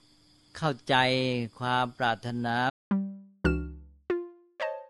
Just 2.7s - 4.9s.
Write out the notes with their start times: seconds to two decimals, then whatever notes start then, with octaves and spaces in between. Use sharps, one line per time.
2.91 G3
3.44 C#2 E3 D4 F#4 F6 E7
4.10 F4
4.60 C5 C#5 D#5 A5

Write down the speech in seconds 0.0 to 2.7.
เข้าใจความปรารถนา